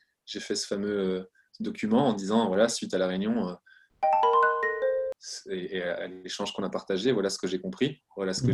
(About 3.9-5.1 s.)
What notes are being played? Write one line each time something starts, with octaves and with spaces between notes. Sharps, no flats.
D#5 G5
A5
A#4 B5
C6
D#5 F#6
A4 A#6
C5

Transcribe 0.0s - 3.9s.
j'ai fait ce fameux euh, document en disant, voilà, suite à la réunion euh,